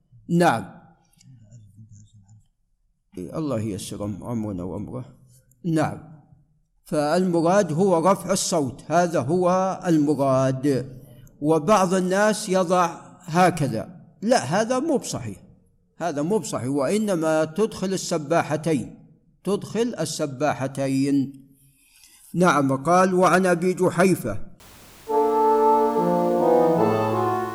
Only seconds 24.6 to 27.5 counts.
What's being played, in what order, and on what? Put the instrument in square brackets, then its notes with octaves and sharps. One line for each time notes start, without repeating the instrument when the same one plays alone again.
[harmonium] A#3 D4 [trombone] A4
[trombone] F3
[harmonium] E3 B3 D#4
[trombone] A2 [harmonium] G#4 A4 A5
[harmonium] F4 F#4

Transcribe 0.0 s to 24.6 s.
نعم. الله يسر أمرنا وأمره. نعم. فالمراد هو رفع الصوت. هذا هو المراد. وبعض الناس يضع هكذا. لا هذا مو بصحيح. هذا مو بصحيح. وإنما تدخل السباحتين. تدخل السباحتين. نعم قال وعن أبي جحيفة